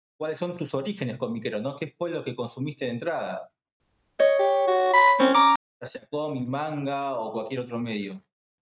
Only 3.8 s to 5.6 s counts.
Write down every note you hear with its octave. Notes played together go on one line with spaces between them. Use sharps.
C#5 D#5
G4
F#4
B5
C4 C#4
A#5 D6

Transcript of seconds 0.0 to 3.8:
cuáles son tus orígenes comiqueros, ¿no? ¿Qué fue lo que consumiste de entrada?